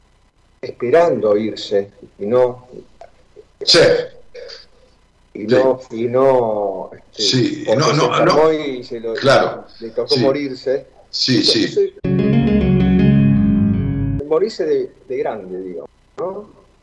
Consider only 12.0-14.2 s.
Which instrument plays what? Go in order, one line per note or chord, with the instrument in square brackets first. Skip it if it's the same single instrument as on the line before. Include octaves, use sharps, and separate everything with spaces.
[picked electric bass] C#3 F#3
C#3 G#3
A#3
C#2
G#3
C#2 F#3
C#3 F#3
C#3 G#3
G#1
F#2
G#1
C#3
G#1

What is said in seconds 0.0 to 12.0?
esperando irse y no sí. Y no y no este, sí. no, no, no. y se lo, claro. le tocó morirse sí, sí.